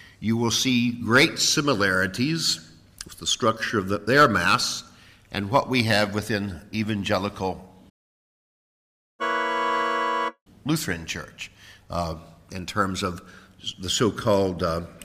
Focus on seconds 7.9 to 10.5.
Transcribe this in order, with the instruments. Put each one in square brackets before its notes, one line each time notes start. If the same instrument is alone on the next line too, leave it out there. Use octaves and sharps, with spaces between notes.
[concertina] A#3 E4 B4 C#5 C#6 F#6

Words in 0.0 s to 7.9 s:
you will see great similarities with the structure of the, their Mass and what we have within evangelical